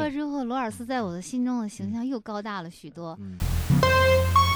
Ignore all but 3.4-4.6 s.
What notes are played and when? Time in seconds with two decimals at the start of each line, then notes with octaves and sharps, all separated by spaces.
3.41 E1
3.70 C#3 F3 B3
3.83 F2 C5
4.36 C#6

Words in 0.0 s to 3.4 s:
说之后，罗尔斯在我的心中的形象又高大了许多，